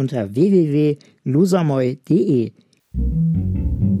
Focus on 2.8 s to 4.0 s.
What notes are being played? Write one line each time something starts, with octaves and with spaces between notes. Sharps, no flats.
B1 A#3
E3
F#1 F#2
D1 A#1 F3 D4
G2 A#2 F#3 G3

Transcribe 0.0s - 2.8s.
unter www.losamoy.de.